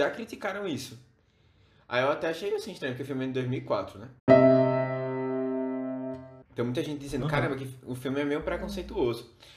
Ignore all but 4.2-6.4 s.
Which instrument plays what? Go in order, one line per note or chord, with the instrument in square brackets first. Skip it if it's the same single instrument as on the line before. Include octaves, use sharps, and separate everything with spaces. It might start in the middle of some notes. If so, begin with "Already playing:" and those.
[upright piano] C3 D#5 E5